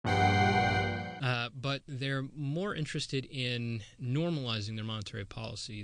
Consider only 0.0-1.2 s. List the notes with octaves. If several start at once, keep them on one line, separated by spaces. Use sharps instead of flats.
A#1 G2 F#5 G5 C7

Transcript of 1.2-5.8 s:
Uh, but they're more interested in normalizing their monetary policy.